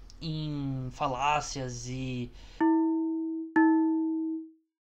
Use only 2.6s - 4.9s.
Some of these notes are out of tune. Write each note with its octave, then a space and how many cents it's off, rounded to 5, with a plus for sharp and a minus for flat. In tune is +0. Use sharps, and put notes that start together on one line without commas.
E4 -30
E4 -45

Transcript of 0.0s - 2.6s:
em falácias e,